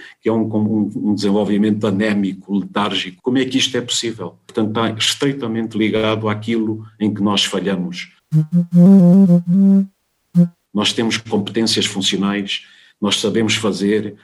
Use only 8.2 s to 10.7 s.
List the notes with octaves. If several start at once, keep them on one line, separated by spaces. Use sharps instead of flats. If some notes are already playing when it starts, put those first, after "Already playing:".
D#3
F3
F3
G3
F3
G3
F3
F3
G3
F3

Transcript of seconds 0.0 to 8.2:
que é um, um, um desenvolvimento anémico, letárgico. Como é que isto é possível? Portanto, está estreitamente ligado àquilo em que nós falhamos.